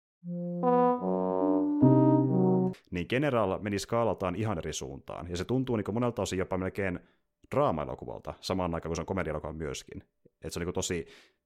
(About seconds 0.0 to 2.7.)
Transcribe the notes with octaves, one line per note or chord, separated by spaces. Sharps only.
F3
B3
F#2 F#3
D4
C3 D#4
D#3 F#3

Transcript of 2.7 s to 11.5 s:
niin General meni skaalaltaan ihan eri suuntaan. Ja se tuntuu niin monelta osin jopa melkein draama-elokuvalta, samaan aikaan kuin se on komedia myöskin. Että se on niin tosi,